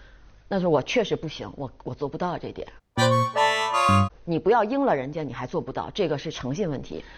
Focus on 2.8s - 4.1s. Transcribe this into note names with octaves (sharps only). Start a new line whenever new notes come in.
A#2 B4 C5 D5 G5
C#6
A3 D5 A5 B5
F4 C#5 D#6
G2